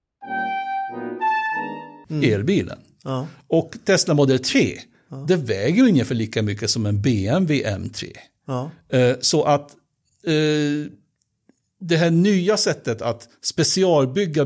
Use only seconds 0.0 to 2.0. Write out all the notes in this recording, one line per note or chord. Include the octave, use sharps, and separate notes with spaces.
A#2 G3 A#3 C#4 G5
A#2 F#3 B3 D#4
A5
D#3 G#3 B3 D4 A#5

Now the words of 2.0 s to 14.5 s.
elbilen. Ja. Och Tesla Model 3, det väger ungefär lika mycket som en BMW M3. Ja. Eh, Så att eh, det här nya sättet att specialbygga